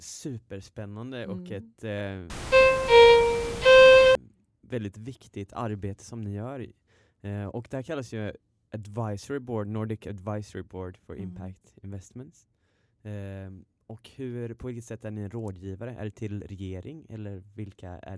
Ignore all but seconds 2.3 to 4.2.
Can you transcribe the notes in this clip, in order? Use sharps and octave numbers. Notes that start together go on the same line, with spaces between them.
C5
A#4
C5